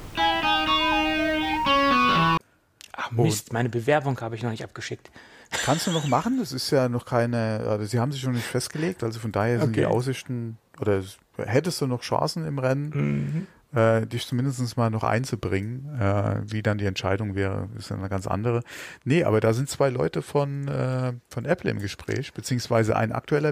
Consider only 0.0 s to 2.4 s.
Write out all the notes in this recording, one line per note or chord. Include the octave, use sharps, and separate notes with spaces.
E4 G#5
G5
D#4 G#5
G5
D#4 C#6
B5
G#5
G5
E5
D#5
G5
A#5
C#4 C#6
B3
G3
E3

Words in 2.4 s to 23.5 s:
Ach Mist, meine Bewerbung habe ich noch nicht abgeschickt. Kannst du noch machen? Das ist ja noch keine, also sie haben sich noch nicht festgelegt, also von daher sind okay. die Aussichten, oder hättest du noch Chancen im Rennen, mhm. äh, dich zumindest mal noch einzubringen. Äh, wie dann die Entscheidung wäre, ist ja eine ganz andere. Nee, aber da sind zwei Leute von, äh, von Apple im Gespräch, beziehungsweise ein aktueller